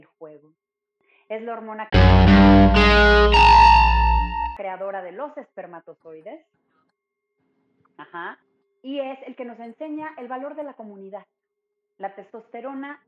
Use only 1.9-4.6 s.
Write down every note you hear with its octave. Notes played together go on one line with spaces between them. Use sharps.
A#1 F#2
G2
G#3
A5 A#5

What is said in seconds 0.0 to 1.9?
juego. Es la hormona